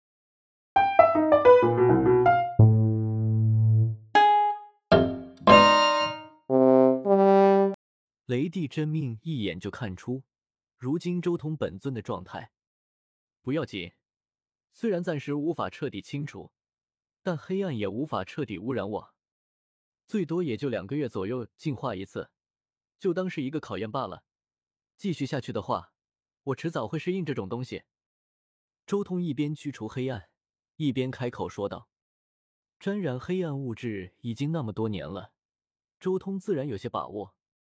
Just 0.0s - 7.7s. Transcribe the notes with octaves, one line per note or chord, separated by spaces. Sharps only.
G5
E5
D#4
D5
B4
A#2
B2
C2
B2
F5
A2
G#4
F2 C3
C#2 B2 D#4 D5 C6 F6
C3
G3